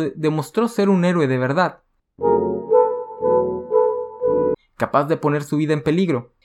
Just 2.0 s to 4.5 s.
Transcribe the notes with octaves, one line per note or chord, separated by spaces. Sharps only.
F2 C#3 F#3 A3 G#4 A#4
A4 B4
E2 B2 F#3 A3 A4 B4
A4 B4
G#1 F#2 D3 A4 B4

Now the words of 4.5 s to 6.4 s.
capaz de poner su vida en peligro.